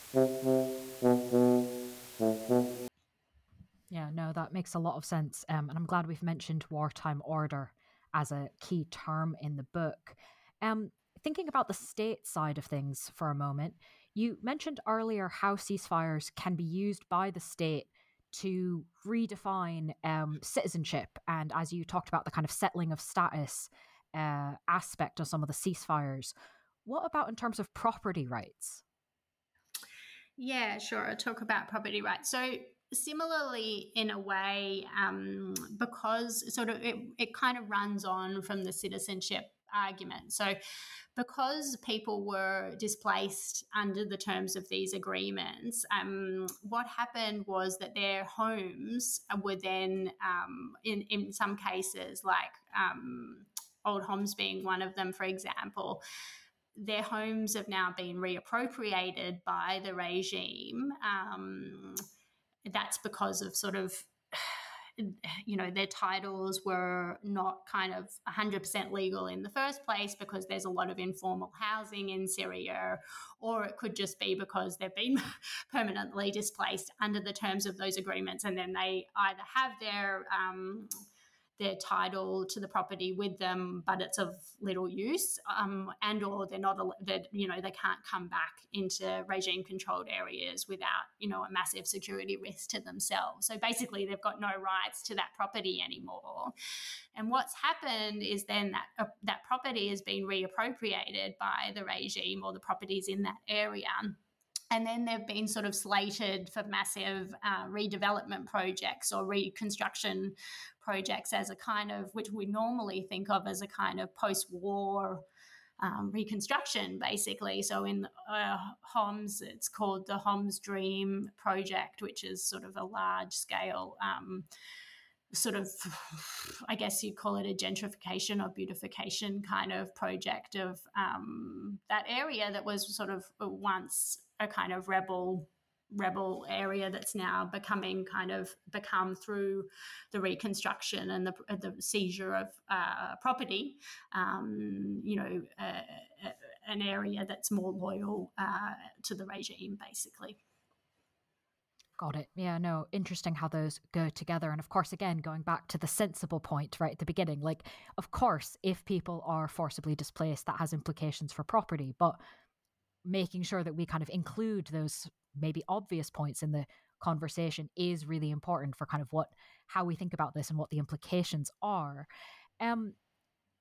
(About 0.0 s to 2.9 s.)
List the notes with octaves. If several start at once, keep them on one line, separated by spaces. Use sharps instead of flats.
C3
C3
B2
B2
A2
B2